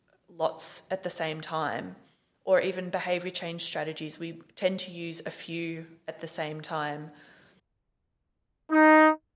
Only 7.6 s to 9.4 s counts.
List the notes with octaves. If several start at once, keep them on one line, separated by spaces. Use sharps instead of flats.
D#4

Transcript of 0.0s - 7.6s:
lots at the same time, or even behavior change strategies, we tend to use a few at the same time